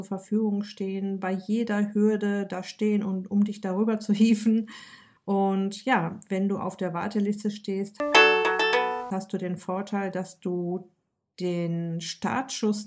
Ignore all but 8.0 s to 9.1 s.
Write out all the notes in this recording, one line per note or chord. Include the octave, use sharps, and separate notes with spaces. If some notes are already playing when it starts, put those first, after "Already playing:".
Already playing: D4
F#3 A4
F#3
A4
B3